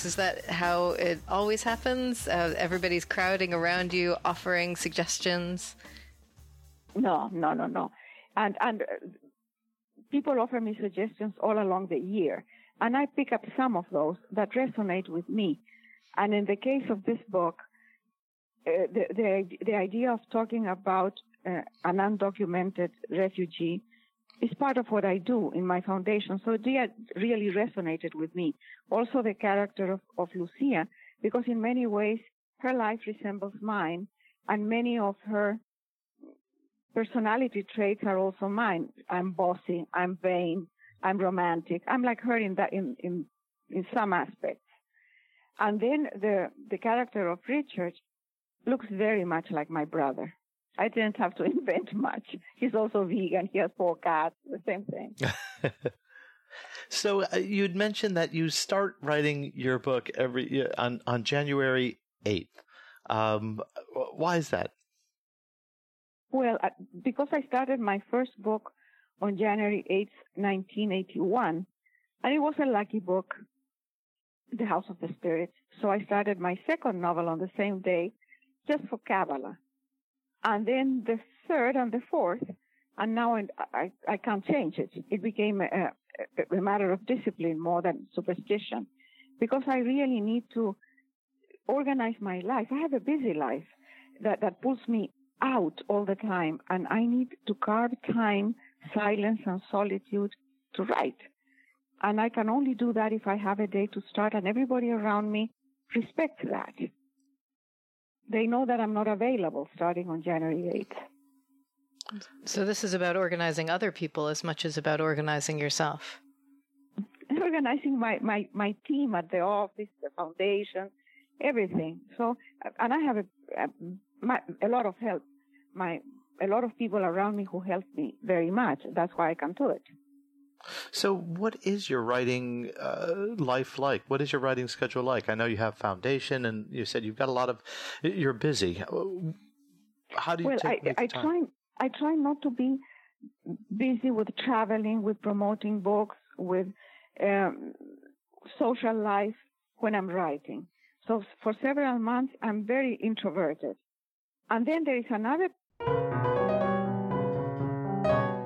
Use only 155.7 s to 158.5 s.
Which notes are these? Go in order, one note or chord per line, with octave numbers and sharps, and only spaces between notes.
A#4
C#3 B4
B2
B4
G3 C#5
D#5
G3 C#5
B2
C#3 B4
C#3
C#3
G3
D#5
B2 C#5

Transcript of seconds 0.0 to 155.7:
Is that how it always happens? Uh, everybody's crowding around you, offering suggestions? No, no, no, no and and uh, people offer me suggestions all along the year, and I pick up some of those that resonate with me. And in the case of this book, uh, the, the the idea of talking about uh, an undocumented refugee is part of what I do in my foundation. So it really resonated with me. Also the character of, of Lucia, because in many ways her life resembles mine and many of her personality traits are also mine. I'm bossy. I'm vain. I'm romantic. I'm like her in that, in, in, in some aspects. And then the, the character of Richard looks very much like my brother. I didn't have to invent much. He's also vegan. He has four cats. The same thing. so uh, you'd mentioned that you start writing your book every on on January eighth. Um, why is that? Well, uh, because I started my first book on January 8th, 1981, and it was a lucky book, The House of the Spirits. So I started my second novel on the same day, just for Kabbalah. And then the third and the fourth, and now I, I can't change it. It became a, a, matter of discipline more than superstition because I really need to organize my life. I have a busy life that, that pulls me out all the time and I need to carve time, silence and solitude to write. And I can only do that if I have a day to start and everybody around me respect that. They know that I'm not available starting on January 8th. So this is about organizing other people as much as about organizing yourself. Organizing my, my, my team at the office, the foundation, everything. So, and I have a, a, my, a lot of help my a lot of people around me who help me very much. That's why I can do it. So, what is your writing uh, life like? What is your writing schedule like? I know you have foundation, and you said you've got a lot of. You're busy. How do you well, take I, I try. I try not to be busy with traveling, with promoting books, with um, social life when I'm writing. So for several months, I'm very introverted. And then there is another